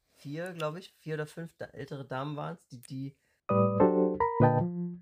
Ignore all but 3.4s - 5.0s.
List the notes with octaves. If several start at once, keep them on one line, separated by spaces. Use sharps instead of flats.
A2 G3 B4 D5 D#6
F#3 D4 F#4 G4 A4 C5
A#4 A#5 B5
A#2 D3 B4 D#5 G5 A5
F3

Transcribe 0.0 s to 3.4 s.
Vier, glaube ich, vier oder fünf ältere Damen waren es, die, die